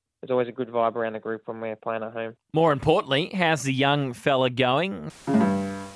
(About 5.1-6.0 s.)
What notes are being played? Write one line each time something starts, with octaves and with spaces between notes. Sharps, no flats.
C#3
A2
G2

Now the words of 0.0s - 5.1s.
there's always a good vibe around the group when we're playing at home. More importantly, how's the young fella going?